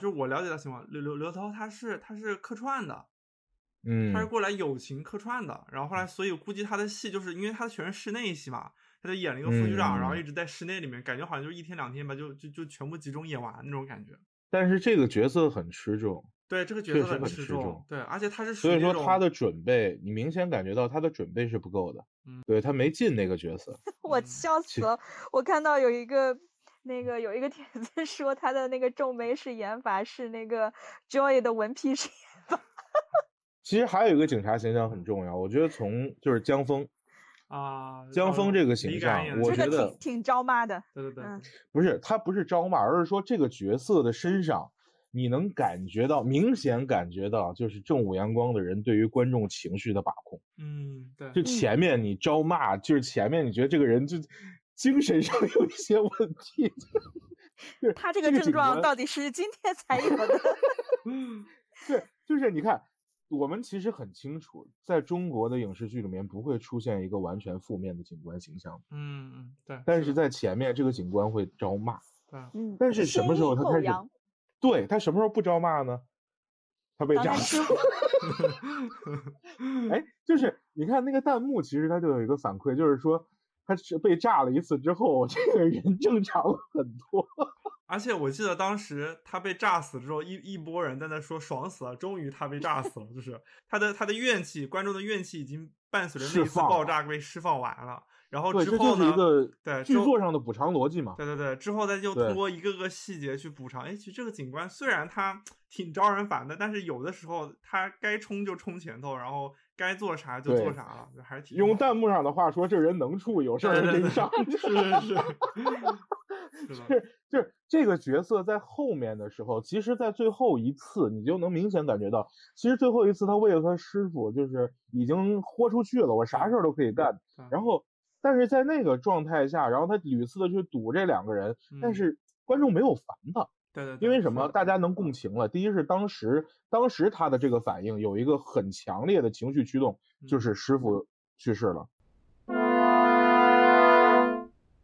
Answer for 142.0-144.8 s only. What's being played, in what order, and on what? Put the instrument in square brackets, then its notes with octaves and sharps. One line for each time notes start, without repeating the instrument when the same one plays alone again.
[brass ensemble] A3 B3 F4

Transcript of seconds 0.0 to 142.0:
就是我了解的情况，刘刘刘涛他是他是客串的。嗯，他是过来友情客串的，然后后来，所以估计他的戏就是因为他全是室内戏嘛，他就演了一个副局长，然后一直在室内里面，感觉好像就一天两天吧，就就就全部集中演完那种感觉。但是这个角色很吃重，对这个角色很吃重，对，而且他是所以说他的准备，你明显感觉到他的准备是不够的，嗯，对他没进那个角色， 我笑死了。我看到有一个那个有一个帖子说他的那个皱眉式演法是那个 Joy 的文批式演法。其实还有一个警察形象很重要，我觉得从就是江峰啊，江峰这个形象，我觉得挺挺招骂的。对对对，不是他不是招骂，而是说这个角色的身上，你能感觉到明显感觉到，就是正午阳光的人对于观众情绪的把控。嗯，对。就前面你招骂，就是前面你觉得这个人就精神上有一些问题。他这个症状到底是今天才有的？对，就是你看。我们其实很清楚，在中国的影视剧里面不会出现一个完全负面的警官形象。嗯嗯，对。但是在前面，这个警官会招骂。对，嗯。但是什么时候他开始？对他什么时候不招骂呢？他被炸死。哎，就是你看那个弹幕，其实他就有一个反馈，就是说他是被炸了一次之后，这个人正常了很多。而且我记得当时他被炸死之后，一一波人在那说爽死了，终于他被炸死了，就是他的他的怨气，观众的怨气已经伴随着那一次爆炸被释放完了。然后之后呢？对，剧作上的补偿逻辑嘛。对对对，之后再就通过一个个细节去补偿。哎，其实这个警官虽然他挺招人烦的，但是有的时候他该冲就冲前头，然后该做啥就做啥了，还是挺。用弹幕上的话说，这人能处，有事儿就给上。是是是。是就是这个角色在后面的时候，其实，在最后一次，你就能明显感觉到，其实最后一次他为了他师傅，就是已经豁出去了，我啥事儿都可以干。然后，但是在那个状态下，然后他屡次的去堵这两个人，但是观众没有烦他。对对。因为什么？大家能共情了。第一是当时，当时他的这个反应有一个很强烈的情绪驱动，就是师傅去世了。